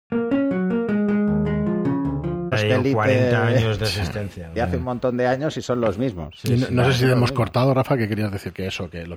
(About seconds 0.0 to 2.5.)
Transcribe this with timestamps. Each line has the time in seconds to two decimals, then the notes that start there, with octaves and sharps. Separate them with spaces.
0.12 A#3
0.31 C#4
0.51 F#3
0.70 A#3
0.89 G#3
1.08 G#3
1.27 D#2
1.46 G#3
1.66 F3
1.85 C#3
2.05 D2
2.24 F3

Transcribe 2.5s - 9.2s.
los y de Elite 40 años de existencia. de hace un montón de años y son los mismos. No, no sé si lo hemos cortado, Rafa, que querías decir que eso, que lo